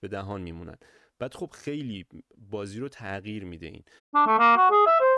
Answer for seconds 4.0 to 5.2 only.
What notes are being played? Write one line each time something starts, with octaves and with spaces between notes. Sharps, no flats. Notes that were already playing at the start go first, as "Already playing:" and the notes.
D4
A3
A#3
F#4
G#4
E5
C5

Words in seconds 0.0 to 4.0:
به دهان میمونن. بعد خب خیلی بازی رو تغییر میده این.